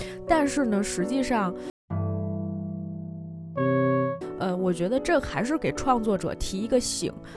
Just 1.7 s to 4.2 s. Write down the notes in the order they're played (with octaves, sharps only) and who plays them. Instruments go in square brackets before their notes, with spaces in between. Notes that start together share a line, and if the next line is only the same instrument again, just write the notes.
[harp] G2 E3 A3
[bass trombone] C3 [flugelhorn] C#5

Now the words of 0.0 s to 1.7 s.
但是呢，实际上，